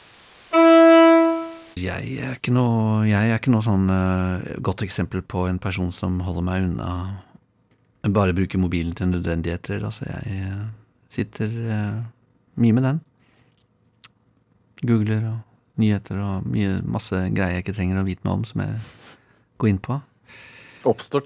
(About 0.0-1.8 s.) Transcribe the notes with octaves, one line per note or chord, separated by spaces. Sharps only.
E4